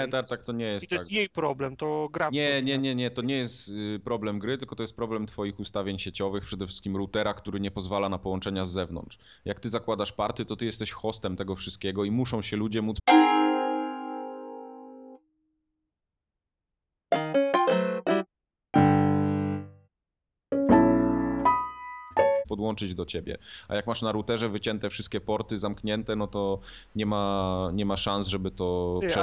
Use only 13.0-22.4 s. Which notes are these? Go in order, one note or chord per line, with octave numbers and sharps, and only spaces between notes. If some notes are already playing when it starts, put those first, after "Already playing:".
C4 D#4 G#4 A#4 F#5
D#3 C#4 F5
C#4
F4 G5
F#3 A3 C#4 B4 C5
G3 E4 F#4
G2 D3 G5
C#4
B1 C#4 E4 A5
B5 D#6
C#5 A5